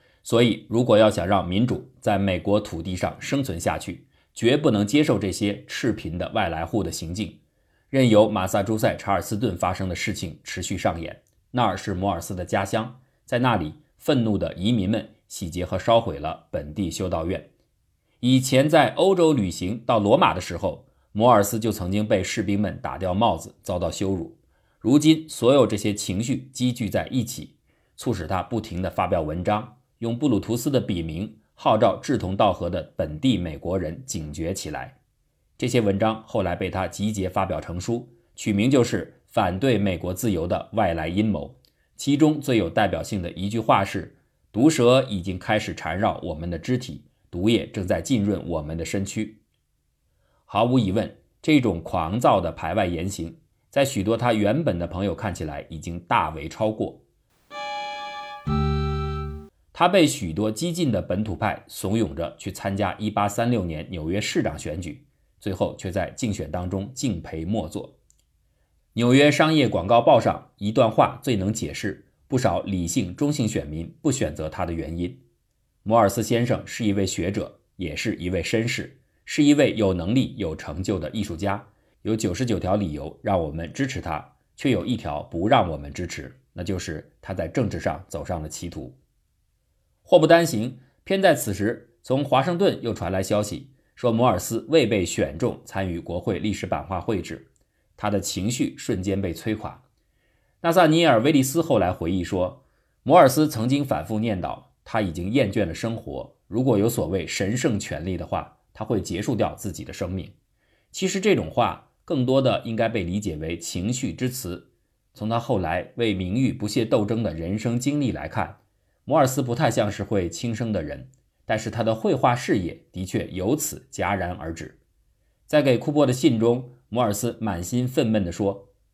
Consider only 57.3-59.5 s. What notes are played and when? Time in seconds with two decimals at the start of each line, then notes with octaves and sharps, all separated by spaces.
57.52 D5 G#5
58.47 D2 A3 G4 E6